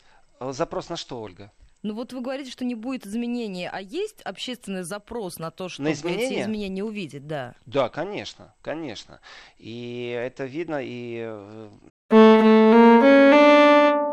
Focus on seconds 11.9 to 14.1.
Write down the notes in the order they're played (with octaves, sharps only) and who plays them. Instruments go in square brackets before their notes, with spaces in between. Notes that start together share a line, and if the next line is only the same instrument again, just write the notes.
[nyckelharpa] A3
A3
A#3
C#4
D4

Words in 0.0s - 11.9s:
Запрос на что, Ольга? Ну вот вы говорите, что не будет изменений, а есть общественный запрос на то, чтобы на изменения? эти изменения увидеть, да? Да, конечно, конечно. И это видно, и, э,